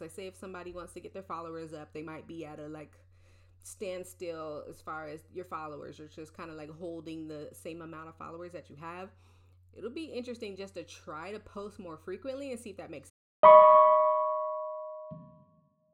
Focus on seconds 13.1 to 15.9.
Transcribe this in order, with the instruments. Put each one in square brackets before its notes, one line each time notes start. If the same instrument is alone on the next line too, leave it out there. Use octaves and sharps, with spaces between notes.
[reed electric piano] D#5 B5 C#6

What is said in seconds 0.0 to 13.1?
Like say if somebody wants to get their followers up they might be at a like standstill as far as your followers or just kind of like holding the same amount of followers that you have. It'll be interesting just to try to post more frequently and see if that makes